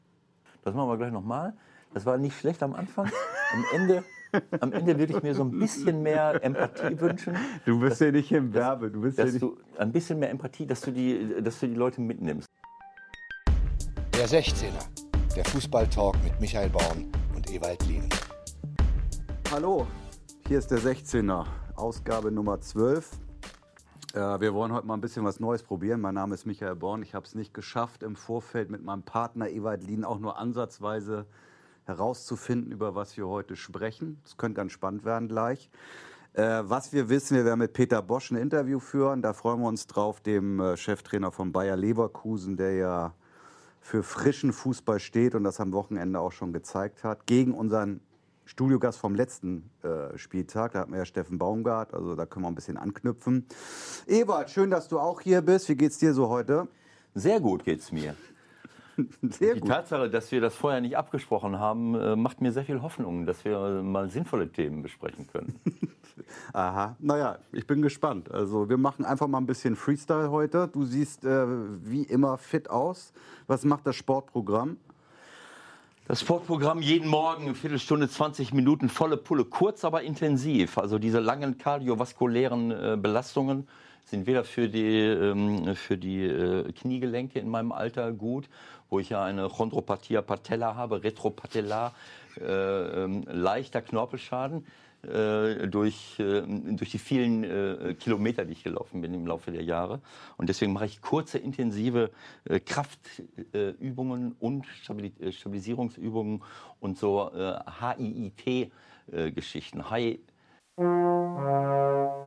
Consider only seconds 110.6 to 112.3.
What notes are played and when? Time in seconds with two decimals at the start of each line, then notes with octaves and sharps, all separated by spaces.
110.78 F3
111.35 C#3